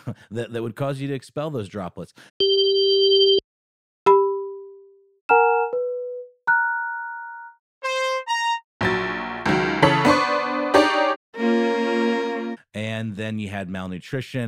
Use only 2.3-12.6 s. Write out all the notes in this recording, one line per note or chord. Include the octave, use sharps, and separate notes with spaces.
G4
G4 B5
A#4 F#5 G#5 A#5 F6 E7
B4
A#5 F6 F#6
C5
A#5
A#1 F#3 A6
C#2 D#3 F#3
C#3 E3 A4 C#5 B6 F#7
B3 D4 C5 C#6
D4 D#4 G4 G#4 C#5 D5
A#3 C#4 F4 A#4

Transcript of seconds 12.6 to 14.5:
And then you had malnutrition.